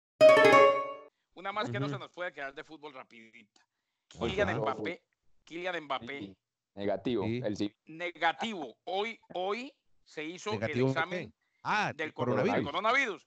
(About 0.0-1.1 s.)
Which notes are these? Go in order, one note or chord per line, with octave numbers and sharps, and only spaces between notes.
D#5
C#5
A4
G#4
C#5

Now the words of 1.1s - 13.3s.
una más que no se nos puede quedar de fútbol rapidita. Kylian favor. Mbappé, Kylian Mbappé, Sí, Negativo. Sí. El sí. negativo. Hoy, hoy se hizo ¿Negativo el examen Ah, del el coronavirus.